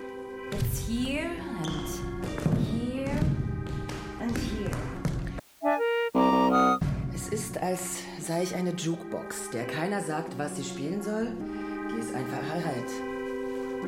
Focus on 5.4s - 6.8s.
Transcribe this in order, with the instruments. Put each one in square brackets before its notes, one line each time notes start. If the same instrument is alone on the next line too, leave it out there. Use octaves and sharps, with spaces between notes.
[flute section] D4 E5 G#5
A#4
[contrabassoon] C2 [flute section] A#5 D6
[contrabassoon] C2
[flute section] F#5 D#6 F6